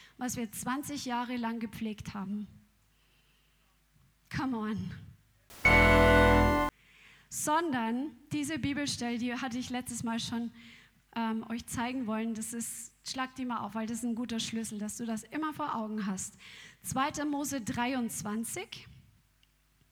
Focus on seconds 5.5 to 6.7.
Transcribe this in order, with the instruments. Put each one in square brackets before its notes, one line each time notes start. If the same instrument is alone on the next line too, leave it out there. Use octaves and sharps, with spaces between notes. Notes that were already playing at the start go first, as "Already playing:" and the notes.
[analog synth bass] E1 [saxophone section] E3 F#5 [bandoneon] D4 C6 [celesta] C#7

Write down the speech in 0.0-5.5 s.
was wir 20 Jahre lang gepflegt haben. Come on.